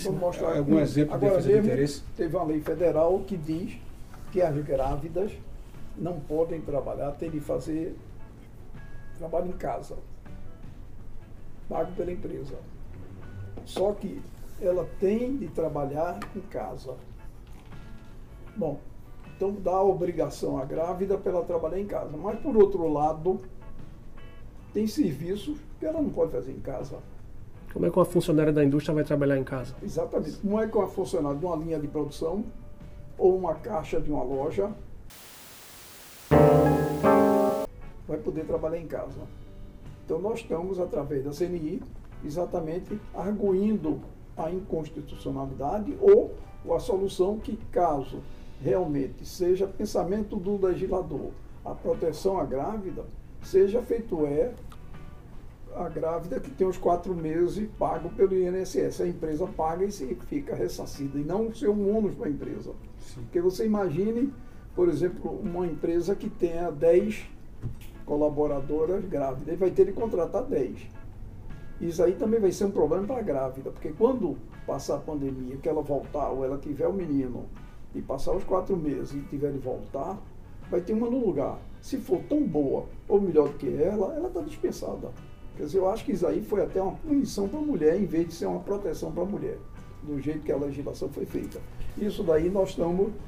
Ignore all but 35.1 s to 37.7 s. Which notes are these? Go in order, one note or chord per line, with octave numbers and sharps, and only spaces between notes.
D#2 D3 A#3 C4
G#5
G#3 C#4 G4 A4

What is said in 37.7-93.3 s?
vai poder trabalhar em casa. Então nós estamos, através da CNI, exatamente arguindo a inconstitucionalidade ou a solução que, caso realmente seja pensamento do legislador, a proteção à grávida, seja feito é a grávida que tem os quatro meses pago pelo INSS. A empresa paga e fica ressarcida, e não ser um ônus para a empresa. Sim. Porque você imagine, por exemplo, uma empresa que tenha 10 colaboradoras grávidas, e vai ter de contratar 10. Isso aí também vai ser um problema para a grávida, porque quando passar a pandemia, que ela voltar, ou ela tiver o menino, e passar os quatro meses e tiver de voltar, vai ter uma no lugar. Se for tão boa ou melhor do que ela, ela está dispensada. Quer dizer, eu acho que isso aí foi até uma punição para a mulher, em vez de ser uma proteção para a mulher, do jeito que a legislação foi feita. Isso daí nós estamos